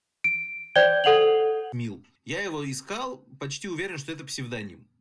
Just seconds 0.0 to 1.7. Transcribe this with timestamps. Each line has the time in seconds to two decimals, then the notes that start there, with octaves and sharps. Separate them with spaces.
0.24 D7
0.76 C5 D5 G5 G6 G#6 G7
1.04 A4 F#5 F7 F#7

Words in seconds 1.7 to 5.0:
Милл. Я его искал, почти уверен, что это псевдоним.